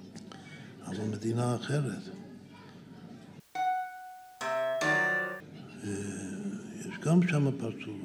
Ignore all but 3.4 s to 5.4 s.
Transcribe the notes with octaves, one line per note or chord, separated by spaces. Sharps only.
F#5
C3 E5
D#3 F3 F#3 D5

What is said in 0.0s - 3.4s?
אבל מדינה אחרת.